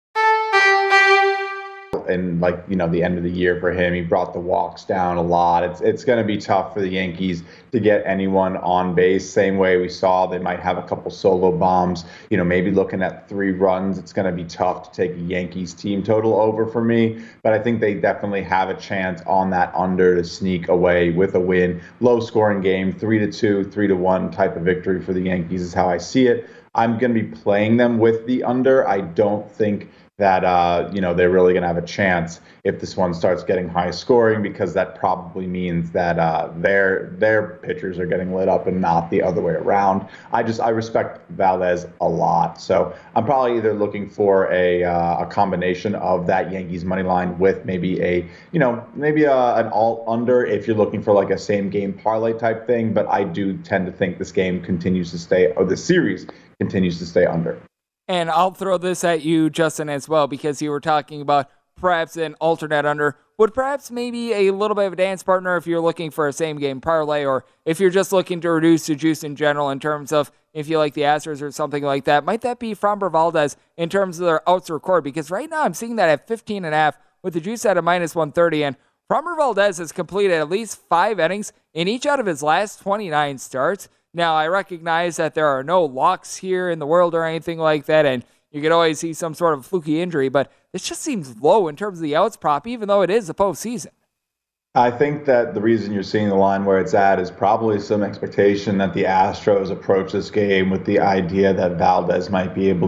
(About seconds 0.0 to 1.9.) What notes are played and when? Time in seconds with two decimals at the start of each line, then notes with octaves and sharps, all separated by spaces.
0.15 A4
0.53 G4
0.90 G4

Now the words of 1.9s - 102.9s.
in like you know the end of the year for him. He brought the walks down a lot. It's it's going to be tough for the Yankees to get anyone on base. Same way we saw they might have a couple solo bombs. You know maybe looking at three runs. It's going to be tough to take a Yankees team total over for me. But I think they definitely have a chance on that under to sneak away with a win. Low scoring game, three to two, three to one type of victory for the Yankees is how I see it. I'm going to be playing them with the under. I don't think that uh, you know they're really going to have a chance if this one starts getting high scoring because that probably means that uh, their their pitchers are getting lit up and not the other way around. I just I respect Valdez a lot, so I'm probably either looking for a uh, a combination of that Yankees money line with maybe a you know maybe a, an all under if you're looking for like a same game parlay type thing. But I do tend to think this game continues to stay or the series continues to stay under. And I'll throw this at you, Justin, as well, because you were talking about perhaps an alternate under. Would perhaps maybe a little bit of a dance partner if you're looking for a same game parlay, or if you're just looking to reduce the juice in general in terms of if you like the Astros or something like that, might that be Framber Valdez in terms of their outs record? Because right now I'm seeing that at 15 and a half with the juice at a minus 130, and Framber Valdez has completed at least five innings in each out of his last 29 starts. Now, I recognize that there are no locks here in the world or anything like that, and you could always see some sort of fluky injury, but this just seems low in terms of the outs prop, even though it is the postseason. I think that the reason you're seeing the line where it's at is probably some expectation that the Astros approach this game with the idea that Valdez might be able